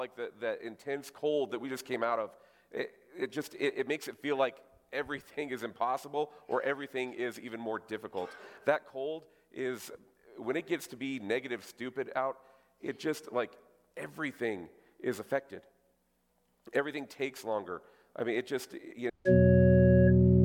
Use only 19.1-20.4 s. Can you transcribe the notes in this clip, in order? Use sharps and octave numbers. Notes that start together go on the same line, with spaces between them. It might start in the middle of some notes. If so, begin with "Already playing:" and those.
E2 B2 F#3 C#5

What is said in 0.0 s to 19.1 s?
like the, the intense cold that we just came out of, it, it just, it, it makes it feel like everything is impossible or everything is even more difficult. That cold is, when it gets to be negative, stupid out, it just like everything is affected. Everything takes longer. I mean, it just, you